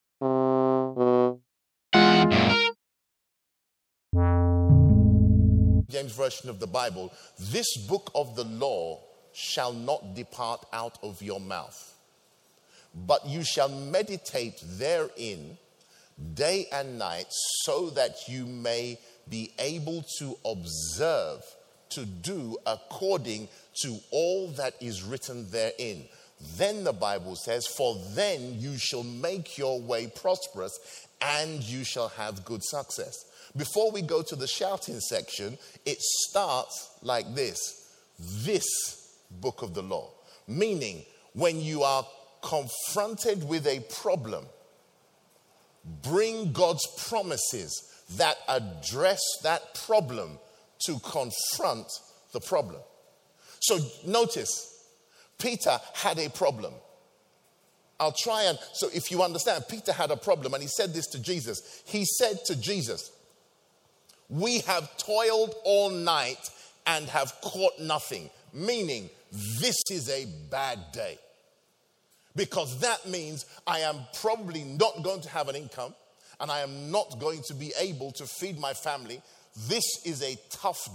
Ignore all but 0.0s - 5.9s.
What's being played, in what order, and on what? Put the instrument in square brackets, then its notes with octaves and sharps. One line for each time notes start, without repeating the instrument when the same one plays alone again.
[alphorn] C3
B2
[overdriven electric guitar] E2 F#5 [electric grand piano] G#3 F4
[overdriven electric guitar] F#2 A#2
A#4
[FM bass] F2
[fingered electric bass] F1 A#2 D3
A1 A2 G#3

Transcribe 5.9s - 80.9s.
James Version of the Bible, this book of the law shall not depart out of your mouth, but you shall meditate therein day and night so that you may be able to observe to do according to all that is written therein. Then the Bible says, For then you shall make your way prosperous and you shall have good success. Before we go to the shouting section, it starts like this this book of the law. Meaning, when you are confronted with a problem, bring God's promises that address that problem to confront the problem. So notice, Peter had a problem. I'll try and, so if you understand, Peter had a problem and he said this to Jesus. He said to Jesus, We have toiled all night and have caught nothing, meaning this is a bad day because that means I am probably not going to have an income and I am not going to be able to feed my family. This is a tough